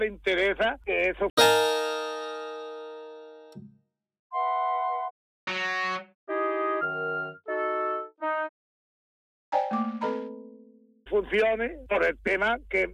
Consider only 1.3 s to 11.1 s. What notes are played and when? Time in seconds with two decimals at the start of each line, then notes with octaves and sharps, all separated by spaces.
1.38 D#4 A#4 D#5 F5 G#5 A5
4.32 B4 E5 F#5 C6
5.48 F#3
6.29 D#4 E4 G4 G#4 D#5
6.81 F#2 D#3 F6
7.48 D#4 F#4 A4
8.21 D#4
9.52 C5 D5 D#5 G5 G#5 A#5
9.71 A3 A#3 D6
10.01 C4 A4 B4 D#5 A#5 B5